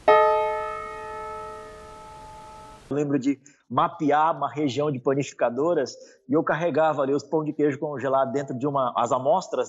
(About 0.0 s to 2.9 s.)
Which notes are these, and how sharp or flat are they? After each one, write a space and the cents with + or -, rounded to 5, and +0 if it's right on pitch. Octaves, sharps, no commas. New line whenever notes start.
A4 -25 D#5 +0